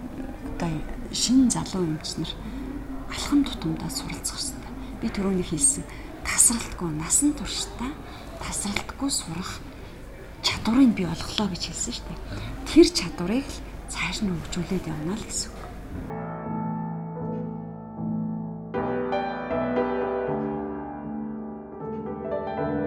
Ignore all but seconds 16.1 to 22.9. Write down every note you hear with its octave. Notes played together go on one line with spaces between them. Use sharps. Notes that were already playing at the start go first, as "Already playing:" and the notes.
Already playing: B1 A2 E3 A4
B1 A2 E3
B4
B1 A2 E3 A4
B1 A2 E3
B1 B2 G4 B4
D5 G5
B1 B2 B4 E5
G4 B4
G4 B4
D2 D3 G4
D2 D3
G4
E1 D2 D3 A4
G4 B4
E5
A4 D5
G5
E1 D2 D3 B4 E5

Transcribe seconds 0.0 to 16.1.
одоо шинэ залуу эмчнэр алхам тутамдаа суралцах хэрэгтэй. Би түрүүний хэлсэн тасралтгүй насан туршдаа тасралтгүй сурах чадварыг би олголоо гэж хэлсэн шүү дээ. Тэр чадварыг л цааш нь хөгжүүлээд явна л гэсэн.